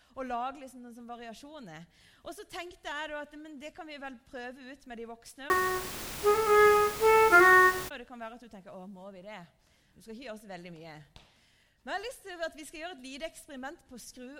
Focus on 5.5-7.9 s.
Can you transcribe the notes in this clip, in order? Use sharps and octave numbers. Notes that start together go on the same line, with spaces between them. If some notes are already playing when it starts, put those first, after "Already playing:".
Already playing: F#4
G#4
A4
G#4
A4
F4
F#4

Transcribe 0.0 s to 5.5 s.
og lage liksom noen sånn variasjoner. Og så tenkte jeg at men det kan vi vel prøve ut med de voksne.